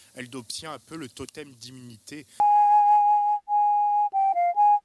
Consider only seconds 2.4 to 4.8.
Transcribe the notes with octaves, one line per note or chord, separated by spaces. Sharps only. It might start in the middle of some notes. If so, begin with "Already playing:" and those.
Already playing: G#5
G#5
G5
F5
G#5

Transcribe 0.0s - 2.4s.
elle obtient un peu le totem d'immunité,